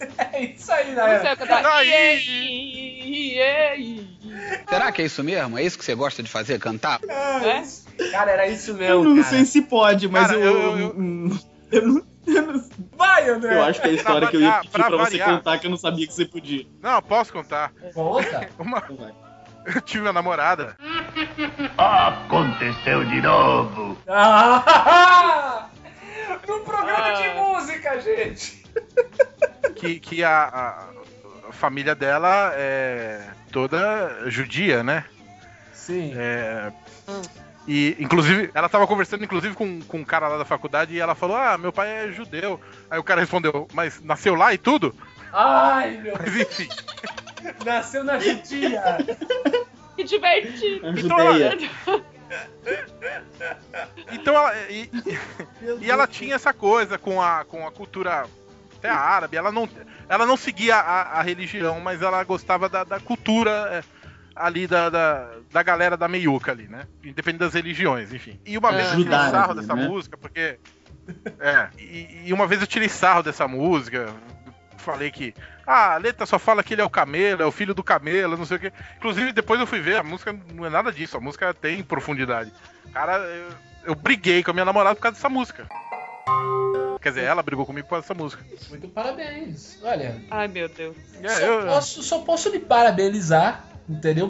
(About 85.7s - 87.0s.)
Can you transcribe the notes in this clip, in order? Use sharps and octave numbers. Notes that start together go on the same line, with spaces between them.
G#5 A#5
B4 F#5 A5
C3 G5 C6 D#6
C4 C5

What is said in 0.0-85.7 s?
É isso aí, né? cantar. Daí. Será que é isso mesmo? É isso que você gosta de fazer, cantar? É? Cara, era isso Eu mesmo, não cara. sei se pode, mas Cara, eu. eu- eu- eu eu Vai, André. eu acho que é a história que eu ia pedir pra pra você contar que eu não sabia que você podia. Não, posso contar. Conta. Uma, Então eu tive uma namorada. Aconteceu de novo. Ah! No programa Ah. de música, gente. que, que a, a- a família dela é toda judia, né? Sim. É, e, inclusive, ela tava conversando, inclusive, com, com um cara lá da faculdade e ela falou: Ah, meu pai é judeu. Aí o cara respondeu: Mas nasceu lá e tudo? Ai, meu Mas enfim. Nasceu na judia. Que divertido. A Então, judeia. Então ela. E, e- e ela tinha essa coisa com a, com a cultura até árabe. Ela não, ela não seguia a, a religião, mas ela gostava da, da cultura é, ali da, da, da galera da meiuca ali, né? Independente das religiões, enfim. E uma É, vez eu tirei sarro dessa né? música, porque. É, e, e uma vez eu tirei sarro dessa música. Falei que. Ah, a letra só fala que ele é o camelo, é o filho do camelo, não sei o quê. Inclusive, depois eu fui ver, a música não é nada disso, a música tem profundidade. Cara, eu, eu briguei com a minha namorada por causa dessa música.